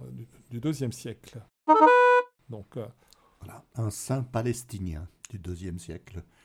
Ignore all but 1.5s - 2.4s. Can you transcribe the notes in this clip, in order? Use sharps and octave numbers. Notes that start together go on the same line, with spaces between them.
D#4
A4
D#4
B4